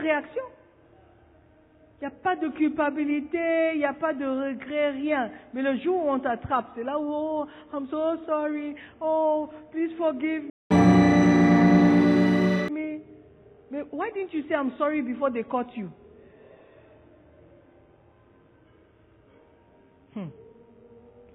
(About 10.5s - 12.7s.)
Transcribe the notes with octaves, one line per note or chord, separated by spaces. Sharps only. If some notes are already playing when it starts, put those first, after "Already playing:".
A#1 F2 A#2 F#3 D5 B6